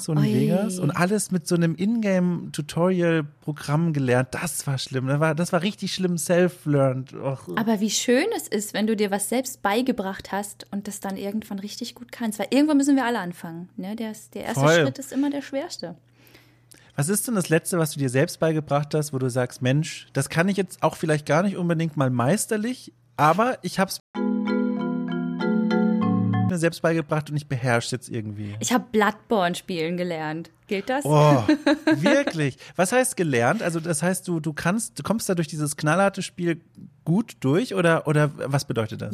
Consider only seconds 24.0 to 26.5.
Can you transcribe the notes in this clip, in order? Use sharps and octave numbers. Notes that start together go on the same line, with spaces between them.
G#3 B3 F4 G#4 B4
G#3 B3 F4 G#4 B4
F3 B3 F4
F3 B3 F4
F#3 A3 F4 G#4 B4
F#3 A3 F4 G#4 B4
A2 F#3 C#4
A2 F#3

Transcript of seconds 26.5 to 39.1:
mir selbst beigebracht und ich beherrsche jetzt irgendwie. Ich habe Bloodborne spielen gelernt. Gilt das? Oh, wirklich? Was heißt gelernt? Also das heißt, du du kannst, du kommst da durch dieses knallharte Spiel gut durch oder oder was bedeutet das?